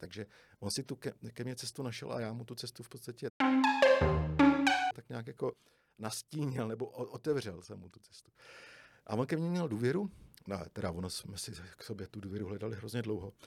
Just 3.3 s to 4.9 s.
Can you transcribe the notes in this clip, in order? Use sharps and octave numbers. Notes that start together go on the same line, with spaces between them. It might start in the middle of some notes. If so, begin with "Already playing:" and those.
C4
G#5
C5
D#2
C#4
F#5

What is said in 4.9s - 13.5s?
tak nějak jako nastínil nebo otevřel jsem mu tu cestu. A on ke mně měl důvěru, no, teda ono jsme si k sobě tu důvěru hledali hrozně dlouho.